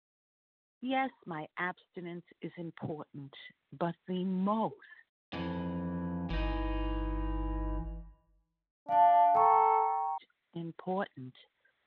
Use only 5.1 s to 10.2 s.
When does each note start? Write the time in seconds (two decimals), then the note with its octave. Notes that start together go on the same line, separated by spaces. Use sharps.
5.33 F2 E3
6.30 G1 E3 D#4
8.89 D4 F5 A5
9.35 A4 G5 A#5 C#6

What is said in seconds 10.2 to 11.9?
important